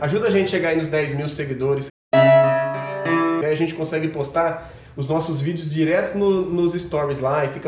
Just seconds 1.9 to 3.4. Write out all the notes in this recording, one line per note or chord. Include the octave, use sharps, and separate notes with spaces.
C#3 E5
C#3
G3
E3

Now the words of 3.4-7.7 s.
Aí a gente consegue postar os nossos vídeos direto no- nos stories lá e fica